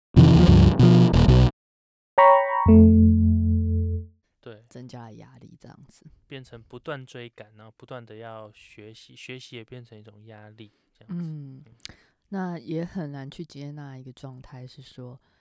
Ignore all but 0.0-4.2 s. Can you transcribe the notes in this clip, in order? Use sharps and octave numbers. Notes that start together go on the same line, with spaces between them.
F2 C3 D#3 E3
D#2 F3
C#2 G2 F3
B2 F3
D#1
B1
C#5 G5 A#5 B5 C#6
F2 A3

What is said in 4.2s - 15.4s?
对，增加了压力，这样子变成不断追赶，然后不断的要学习，学习也变成一种压力，这样子。嗯，那也很难去接纳一个状态，是说，